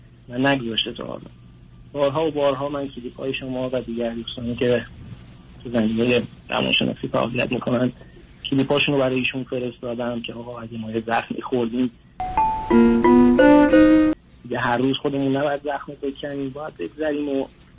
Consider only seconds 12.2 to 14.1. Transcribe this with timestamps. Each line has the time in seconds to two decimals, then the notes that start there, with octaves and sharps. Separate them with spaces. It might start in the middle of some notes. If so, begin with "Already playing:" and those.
Already playing: F#5
12.37 A5
12.70 A#3 F4
13.04 B3 F4
13.39 D4 C5
13.72 D#4 C5